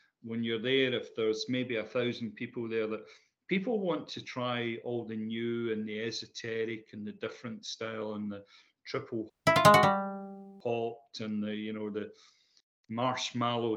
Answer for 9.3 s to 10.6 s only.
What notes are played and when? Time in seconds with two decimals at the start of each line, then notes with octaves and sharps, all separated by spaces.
9.47 E4
9.56 F4
9.65 G#3
9.74 F#4
9.83 G3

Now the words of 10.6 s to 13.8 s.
hopped and the you know the marshmallow